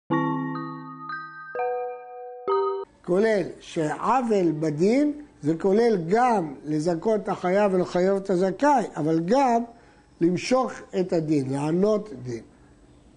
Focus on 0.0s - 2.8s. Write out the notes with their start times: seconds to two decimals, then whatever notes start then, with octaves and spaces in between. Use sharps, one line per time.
0.10 D#3 C4 E4 A5 C#6 A#6
0.55 D#6
1.09 D#6 G6
1.55 B4 F#5
2.48 G4 A#5 D#6